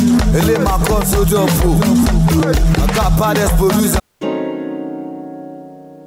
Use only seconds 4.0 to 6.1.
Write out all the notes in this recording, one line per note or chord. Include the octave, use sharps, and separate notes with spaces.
D#3 F#3 A3 C4 C#4 D#4